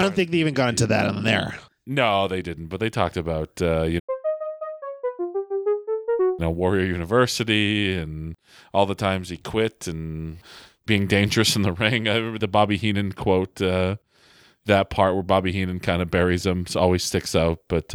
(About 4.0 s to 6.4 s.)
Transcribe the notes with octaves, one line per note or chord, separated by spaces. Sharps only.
C5
D#5
D#5
D#5
C#5
B4
F4
G4
G4
G#4
A4
A#4
F#4